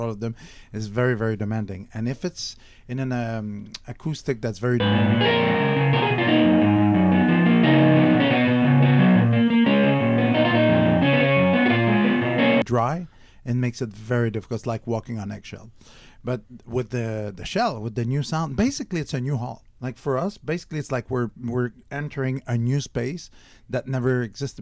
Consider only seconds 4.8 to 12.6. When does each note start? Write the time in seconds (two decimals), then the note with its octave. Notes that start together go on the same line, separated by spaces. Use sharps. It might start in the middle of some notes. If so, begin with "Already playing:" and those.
Already playing: G#2 B4
4.91 A#2
5.09 A#2
5.21 G#4
5.25 F2 A#4
5.42 G#3
5.60 C#3
5.76 C#3
5.93 B2 A#4
6.02 G#4
6.10 B2
6.18 F4
6.27 A#3 D#4
6.44 F#2
6.61 G#2
6.78 G#2
6.94 F#2
7.12 B3
7.28 F3
7.46 A#3
7.63 C#3 D#4
7.80 F3
7.96 B3
8.14 B2
8.20 C#4
8.30 B2 B3
8.47 B2
8.64 C#3
8.82 B3
8.98 F#3
9.15 A#2
9.33 A#3
9.50 A#3
9.66 G#3 C#4
9.83 C#3
10.00 A#2
10.18 B3
10.34 A#2 D#4
10.45 F4
10.51 A#2 D#4
10.69 F2
10.85 F2
11.02 C#3 C#4
11.13 B3
11.19 C#3 C#4
11.36 F#2
11.53 B3
11.66 F#4
11.70 A#2 F4
11.87 G#3
12.04 B3
12.21 B2
12.38 A#3 C#4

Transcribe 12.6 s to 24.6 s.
dry, it makes it very difficult. It's like walking on eggshell. But with the the shell, with the new sound, basically it's a new hall. Like for us, basically it's like we're we're entering a new space that never existed